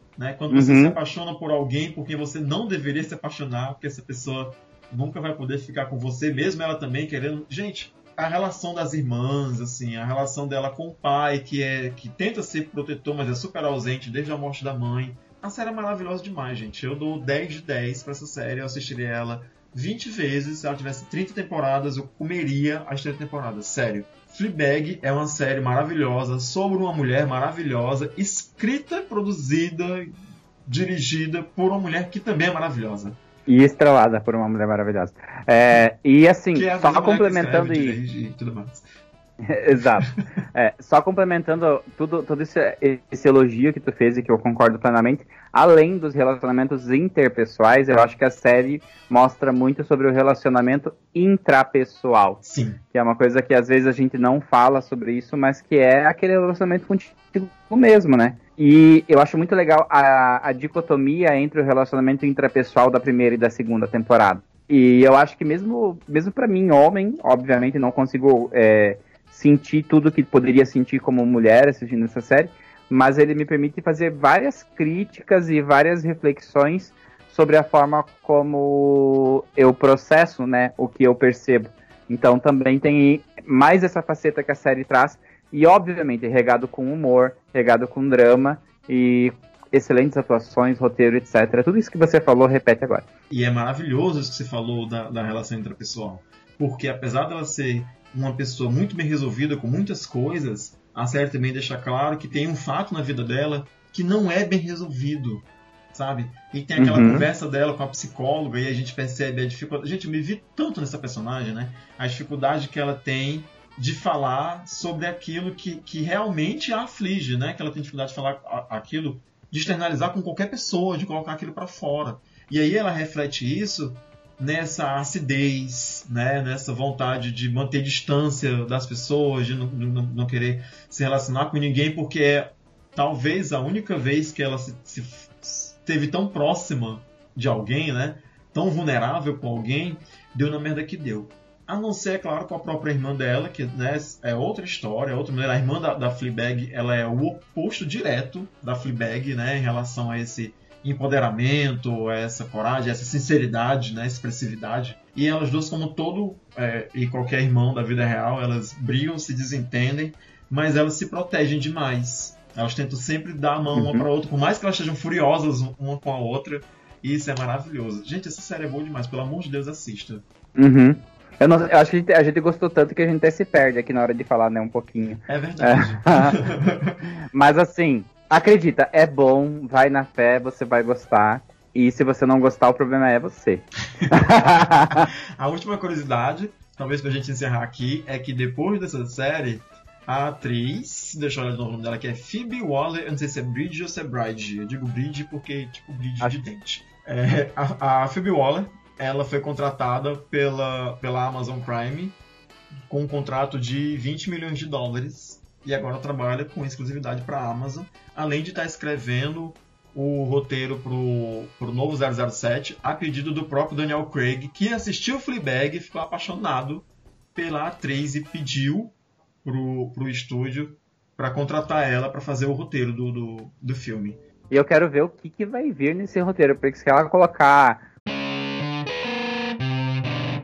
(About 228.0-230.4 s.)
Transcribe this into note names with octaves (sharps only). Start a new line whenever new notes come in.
G#3 C#4
D3
G#4 B4
A#3 B4
C3
B2 D3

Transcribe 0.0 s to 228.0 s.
Né? Quando você uhum. se apaixona por alguém porque você não deveria se apaixonar, porque essa pessoa nunca vai poder ficar com você, mesmo ela também querendo. Gente, a relação das irmãs, assim, a relação dela com o pai, que é que tenta ser protetor, mas é super ausente desde a morte da mãe. A série é maravilhosa demais, gente. Eu dou 10 de 10 para essa série, eu assistiria ela 20 vezes. Se ela tivesse 30 temporadas, eu comeria as 30 temporadas, sério. Fleabag é uma série maravilhosa sobre uma mulher maravilhosa, escrita, produzida, dirigida por uma mulher que também é maravilhosa. E estrelada por uma mulher maravilhosa. É, e assim, é só complementando e... e tudo mais. Exato. É, só complementando tudo, todo esse, esse, elogio que tu fez e que eu concordo plenamente, além dos relacionamentos interpessoais, eu acho que a série mostra muito sobre o relacionamento intrapessoal. Sim. Que é uma coisa que às vezes a gente não fala sobre isso, mas que é aquele relacionamento contigo mesmo, né? E eu acho muito legal a, a dicotomia entre o relacionamento intrapessoal da primeira e da segunda temporada. E eu acho que mesmo, mesmo para mim, homem, obviamente não consigo. É, sentir tudo que poderia sentir como mulher assistindo essa série, mas ele me permite fazer várias críticas e várias reflexões sobre a forma como eu processo, né, o que eu percebo. Então também tem mais essa faceta que a série traz e obviamente regado com humor, regado com drama e excelentes atuações, roteiro, etc. Tudo isso que você falou, repete agora. E é maravilhoso isso que você falou da, da relação intrapessoal. Porque apesar dela ser uma pessoa muito bem resolvida com muitas coisas, a série também deixa claro que tem um fato na vida dela que não é bem resolvido, sabe? E tem aquela uhum. conversa dela com a psicóloga e a gente percebe a dificuldade. Gente, eu me vi tanto nessa personagem, né? A dificuldade que ela tem de falar sobre aquilo que, que realmente a aflige, né? Que ela tem dificuldade de falar aquilo, de externalizar com qualquer pessoa, de colocar aquilo para fora. E aí ela reflete isso nessa acidez, né, nessa vontade de manter distância das pessoas, de não, não, não, querer se relacionar com ninguém, porque é talvez a única vez que ela se, se esteve tão próxima de alguém, né, tão vulnerável com alguém, deu na merda que deu. A não ser, é claro, com a própria irmã dela, que né, é outra história, é outra mulher. A irmã da, da Fleabag, ela é o oposto direto da Fleabag, né, em relação a esse empoderamento, essa coragem, essa sinceridade, né, expressividade. E elas duas, como todo é, e qualquer irmão da vida real, elas brigam, se desentendem, mas elas se protegem demais. Elas tentam sempre dar a mão uma pra outra, por mais que elas estejam furiosas uma com a outra. E isso é maravilhoso. Gente, essa série é boa demais, pelo amor de Deus, assista. Uhum. Eu, não, eu acho que a gente, a gente gostou tanto que a gente até se perde aqui na hora de falar, né, um pouquinho. É verdade. Mas assim, acredita, é bom, vai na fé, você vai gostar. E se você não gostar, o problema é você. a última curiosidade, talvez pra gente encerrar aqui, é que depois dessa série, a atriz, deixa eu olhar o nome dela, que é Phoebe Waller, eu não sei se é Bridge ou se é Bride. Eu digo Bridge porque, tipo, Bridge Acho- de dente. É, a, a Phoebe Waller, ela foi contratada pela, pela Amazon Prime com um contrato de 20 milhões de dólares e agora trabalha com exclusividade para a Amazon, além de estar escrevendo o roteiro pro, pro novo 007, a pedido do próprio Daniel Craig, que assistiu Fleabag e ficou apaixonado pela atriz e pediu pro, pro estúdio para contratar ela para fazer o roteiro do, do, do filme. E eu quero ver o que, que vai vir nesse roteiro, porque se ela colocar